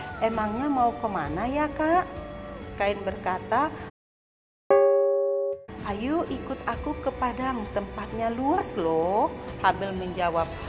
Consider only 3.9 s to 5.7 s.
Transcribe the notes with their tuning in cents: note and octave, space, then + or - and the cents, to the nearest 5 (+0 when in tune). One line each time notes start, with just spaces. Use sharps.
G4 +35 C#5 +0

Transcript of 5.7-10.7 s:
"Ayo ikut aku ke padang, tempatnya luas loh." Habil menjawab,